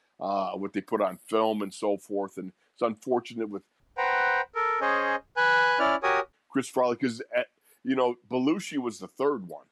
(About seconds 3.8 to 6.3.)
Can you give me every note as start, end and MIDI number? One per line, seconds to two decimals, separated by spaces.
3.98 4.41 71
3.98 4.41 72
3.98 4.41 78
3.98 4.41 79
3.98 4.41 82
4.55 4.80 69
4.55 4.80 70
4.81 5.16 61
4.81 5.16 68
4.81 5.16 72
4.81 5.16 73
4.81 5.16 75
5.37 5.79 71
5.37 5.79 80
5.37 5.79 90
5.79 5.96 61
5.79 5.96 64
5.79 5.96 74
5.79 5.96 89
6.03 6.20 66
6.03 6.20 67
6.03 6.20 70
6.03 6.20 73
6.03 6.20 80
6.03 6.20 87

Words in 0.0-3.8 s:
uh, what they put on film and so forth. And it's unfortunate with